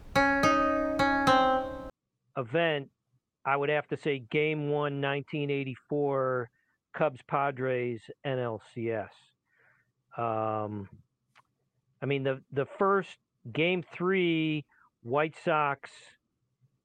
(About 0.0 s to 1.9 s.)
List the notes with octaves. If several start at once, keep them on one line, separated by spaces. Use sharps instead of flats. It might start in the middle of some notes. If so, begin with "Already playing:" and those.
C#4
D#4
C#4
C4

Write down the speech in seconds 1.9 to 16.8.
event, I would have to say Game One, 1984, Cubs Padres NLCS. Um, I mean the the first Game Three, White Sox.